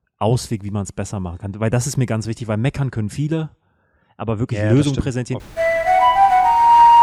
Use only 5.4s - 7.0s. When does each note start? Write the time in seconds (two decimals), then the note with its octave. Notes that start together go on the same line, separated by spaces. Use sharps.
5.57 E5
5.86 F#5
6.01 B5
6.15 G5
6.30 F#5
6.44 A#5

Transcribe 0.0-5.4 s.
Ausweg, wie man es besser machen kann. Weil das ist mir ganz wichtig, weil meckern können viele, aber wirklich Ja, das Lösungen präsentieren.